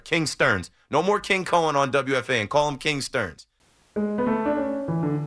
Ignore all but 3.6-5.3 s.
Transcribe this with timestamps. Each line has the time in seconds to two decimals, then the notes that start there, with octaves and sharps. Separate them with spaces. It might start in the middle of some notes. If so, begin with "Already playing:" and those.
3.96 G#3
4.18 B3
4.27 A3
4.46 D4
4.57 C#4
4.88 E3
5.03 D3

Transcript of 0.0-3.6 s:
King Stearns. No more King Cohen on WFAN call him King Stearns.